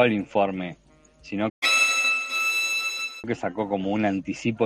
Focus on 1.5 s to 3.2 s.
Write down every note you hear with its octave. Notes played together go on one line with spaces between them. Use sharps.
E6
E6